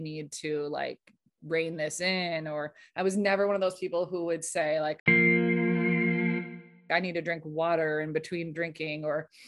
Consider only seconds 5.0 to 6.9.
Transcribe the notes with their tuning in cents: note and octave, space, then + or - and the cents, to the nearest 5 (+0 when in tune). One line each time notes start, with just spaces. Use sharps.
F3 +0 A#3 +0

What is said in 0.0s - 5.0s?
need to like rein this in or i was never one of those people who would say like